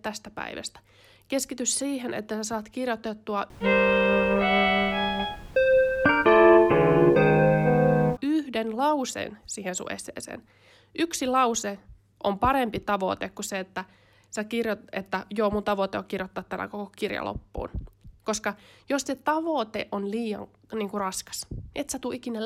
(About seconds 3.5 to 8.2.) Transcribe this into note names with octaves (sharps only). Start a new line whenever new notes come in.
G3 A#4 C5
E5 F#5
G#5
C5
D4 A#4 G6
A3 E4 F4 D5
C#2 D3 E3 C#4
D#3 G#3 C5
B3